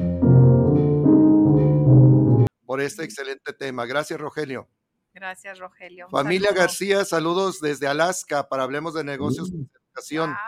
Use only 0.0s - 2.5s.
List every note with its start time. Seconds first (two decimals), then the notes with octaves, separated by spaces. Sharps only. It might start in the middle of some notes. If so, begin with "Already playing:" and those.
Already playing: F2
0.22 C3 F3 A#3
0.63 D3
1.04 G#3 D#4
1.44 D2
1.86 C3 D#3 G#3
2.27 A#2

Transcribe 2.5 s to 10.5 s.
por este excelente tema. Gracias, Rogelio. Gracias, Rogelio. Familia García, saludos desde Alaska para Hablemos de Negocios y Educación.